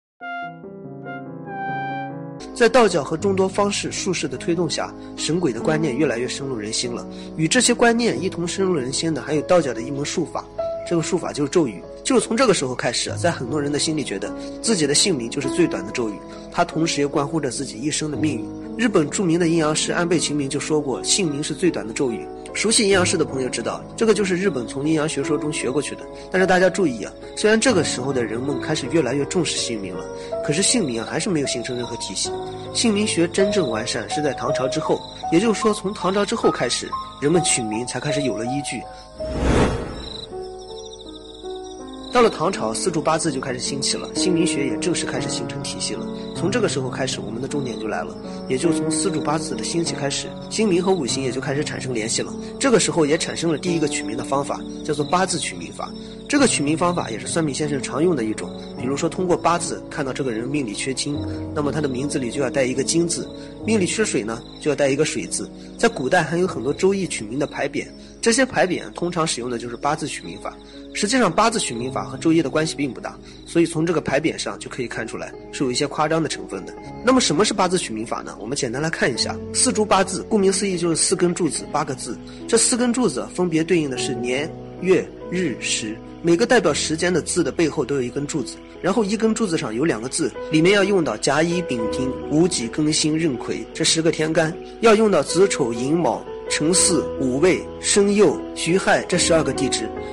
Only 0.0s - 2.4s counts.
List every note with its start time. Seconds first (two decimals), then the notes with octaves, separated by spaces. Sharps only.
0.21 C4 F5
0.42 E3
0.64 G3
0.84 C#3
1.05 C4 F5
1.26 E3
1.47 G3 G5
1.68 C#3
1.90 C#4
2.10 E3